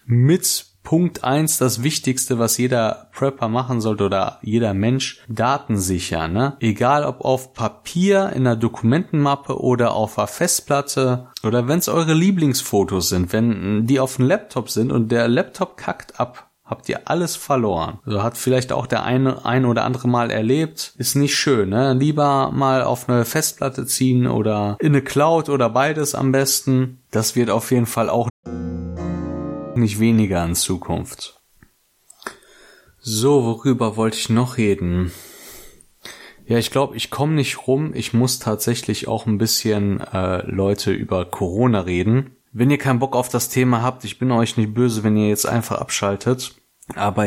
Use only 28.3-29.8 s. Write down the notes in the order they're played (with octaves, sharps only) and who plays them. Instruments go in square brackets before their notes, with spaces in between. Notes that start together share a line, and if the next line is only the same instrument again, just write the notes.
[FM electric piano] E2 B3 [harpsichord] A#2 [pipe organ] F3
[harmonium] A2 D#5 [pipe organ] D3 D4 F4 [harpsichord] F3 C#4 B4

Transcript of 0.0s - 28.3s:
mit Punkt eins das Wichtigste, was jeder Prepper machen sollte oder jeder Mensch, Daten sichern. Ne? Egal ob auf Papier, in einer Dokumentenmappe oder auf einer Festplatte oder wenn es eure Lieblingsfotos sind, wenn die auf dem Laptop sind und der Laptop kackt ab, habt ihr alles verloren. Also hat vielleicht auch der eine ein oder andere Mal erlebt, ist nicht schön. Ne? Lieber mal auf eine Festplatte ziehen oder in eine Cloud oder beides am besten. Das wird auf jeden Fall auch